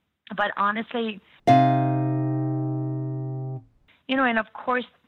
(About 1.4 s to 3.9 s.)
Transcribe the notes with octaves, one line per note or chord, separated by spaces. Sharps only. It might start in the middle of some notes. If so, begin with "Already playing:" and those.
C3 D#4 F5